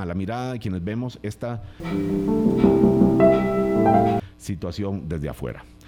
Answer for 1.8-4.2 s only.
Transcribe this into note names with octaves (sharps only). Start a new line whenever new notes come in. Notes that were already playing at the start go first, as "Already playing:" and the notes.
Already playing: E3 F3
G2
G2
A3
C2
C2
C2
C2
G3 E5
G3
G3
A2
G5
G3 F5